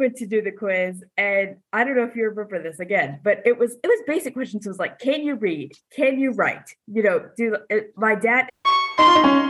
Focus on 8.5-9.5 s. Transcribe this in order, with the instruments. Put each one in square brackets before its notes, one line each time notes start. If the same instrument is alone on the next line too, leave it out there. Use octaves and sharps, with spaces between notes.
[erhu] C#6
[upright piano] D#4 [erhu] C6
[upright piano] F4
D#4
C#4